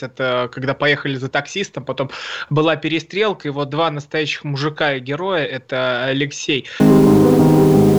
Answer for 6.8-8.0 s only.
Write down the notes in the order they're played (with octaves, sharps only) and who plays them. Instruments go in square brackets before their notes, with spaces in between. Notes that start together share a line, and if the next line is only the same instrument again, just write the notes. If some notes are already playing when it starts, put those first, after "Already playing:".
Already playing: [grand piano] D#3 [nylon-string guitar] G#3 C4
[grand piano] G3
G#2
B3
D#3
G3
G#2